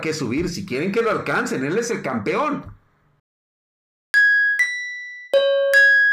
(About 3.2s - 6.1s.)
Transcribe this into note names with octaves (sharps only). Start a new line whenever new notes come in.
G#6
B6
C#5
G#6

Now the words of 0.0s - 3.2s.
que subir. Si quieren que lo alcancen, él es el campeón.